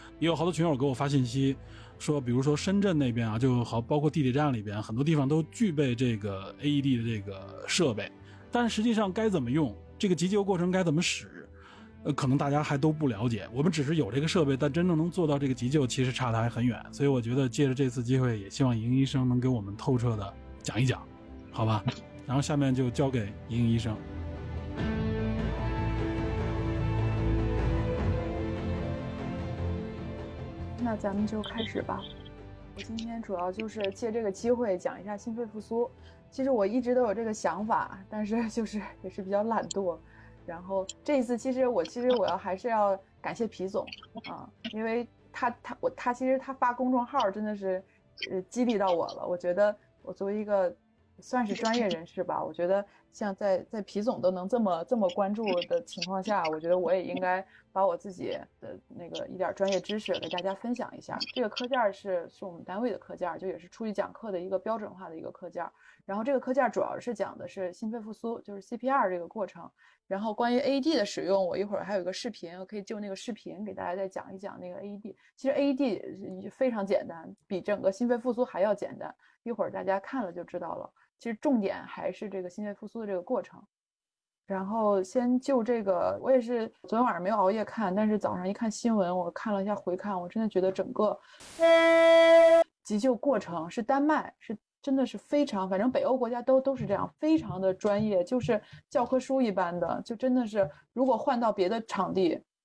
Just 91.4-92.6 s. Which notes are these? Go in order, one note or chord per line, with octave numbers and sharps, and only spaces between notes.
E4